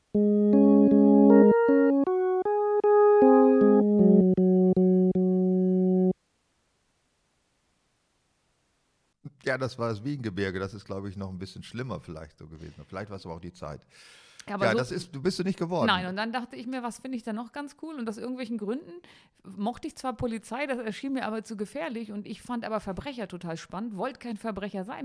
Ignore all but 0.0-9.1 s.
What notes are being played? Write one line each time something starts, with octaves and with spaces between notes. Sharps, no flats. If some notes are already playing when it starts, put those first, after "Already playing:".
G#3
C#4
G#3
A#4
C#4
F#4
G#4
G#4
C4
G#3
F#3
F#3
F#3
F#3